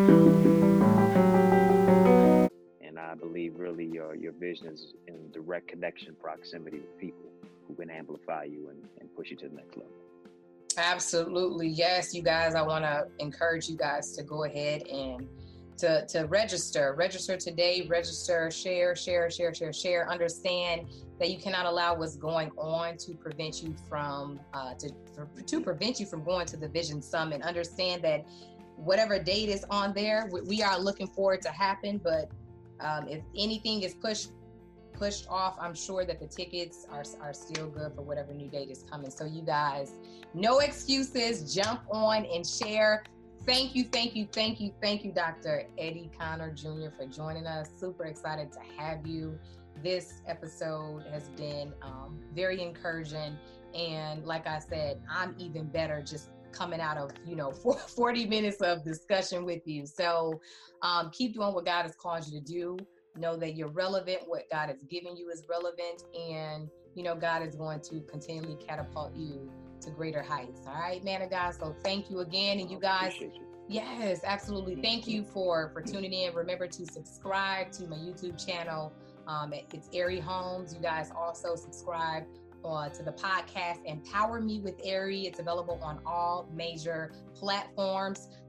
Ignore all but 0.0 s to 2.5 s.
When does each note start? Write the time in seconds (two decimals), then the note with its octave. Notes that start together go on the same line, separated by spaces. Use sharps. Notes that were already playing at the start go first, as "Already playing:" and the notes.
Already playing: G3
0.08 E3
0.26 E3
0.45 E3
0.62 G3
0.81 A2
0.98 G4
1.15 F#3
1.34 G4
1.52 G4
1.70 G4
1.88 F#3
2.05 B3
2.23 D#4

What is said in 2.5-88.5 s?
And I believe really your your vision is in direct connection, proximity with people who can amplify you and, and push you to the next level. Absolutely. Yes, you guys, I want to encourage you guys to go ahead and to, to register. Register today, register, share, share, share, share, share. Understand that you cannot allow what's going on to prevent you from uh, to to prevent you from going to the Vision Summit. Understand that whatever date is on there, we, are looking forward to happen. But um, if anything is pushed pushed off, I'm sure that the tickets are, are still good for whatever new date is coming. So you guys, no excuses. Jump on and share. Thank you, thank you, thank you, thank you, Dr. Eddie Connor Jr. for joining us. Super excited to have you. This episode has been um, very encouraging. And like I said, I'm even better just coming out of, you know, 40 minutes of discussion with you. So um, keep doing what God has called you to do. Know that you're relevant. What God has given you is relevant. And, you know, God is going to continually catapult you to greater heights. All right, man of God. So thank you again. And you guys, you. yes, absolutely. Thank you for for tuning in. Remember to subscribe to my YouTube channel. Um, it's Ari Homes. You guys also subscribe uh, to the podcast Empower Me with Ari. It's available on all major platforms.